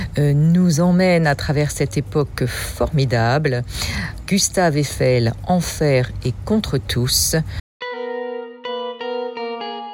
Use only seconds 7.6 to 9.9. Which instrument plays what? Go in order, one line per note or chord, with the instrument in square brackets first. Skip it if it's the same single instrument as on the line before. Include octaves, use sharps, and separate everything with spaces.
[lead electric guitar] B4
[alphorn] B3 [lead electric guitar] A#4
[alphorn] A#3 [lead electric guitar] B4
[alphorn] B3 [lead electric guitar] A#4
[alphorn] A#3 [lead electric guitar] A#4
[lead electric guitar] G#4